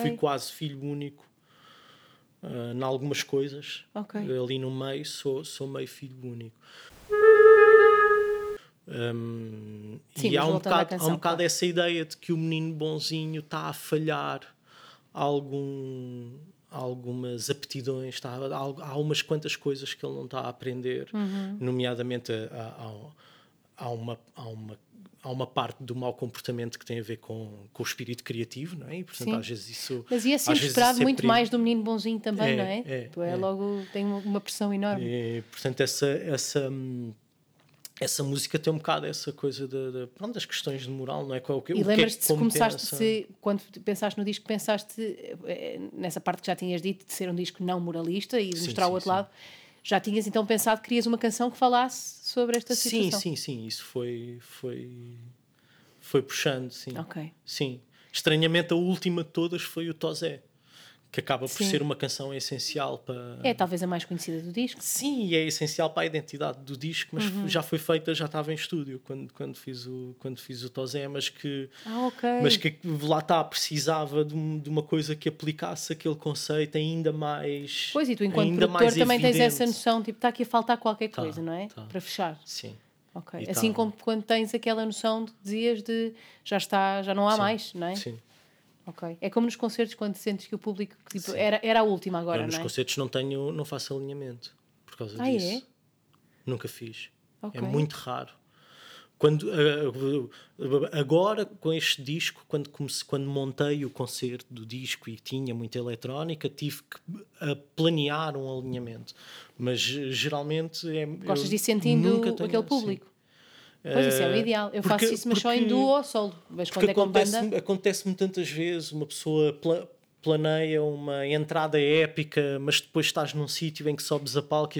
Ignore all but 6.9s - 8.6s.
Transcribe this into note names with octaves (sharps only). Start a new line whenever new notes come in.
G#4
A4
G#4
A4
G#4
A4
G#4